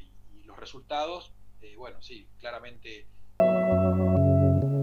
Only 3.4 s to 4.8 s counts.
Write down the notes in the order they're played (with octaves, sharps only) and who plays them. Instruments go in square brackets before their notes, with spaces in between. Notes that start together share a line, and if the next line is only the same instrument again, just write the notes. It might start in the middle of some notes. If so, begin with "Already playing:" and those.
Already playing: [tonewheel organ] F#3 [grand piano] E5
[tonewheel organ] F#2
C#3
C#3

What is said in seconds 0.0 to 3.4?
Y, los resultados, eh, bueno, sí, claramente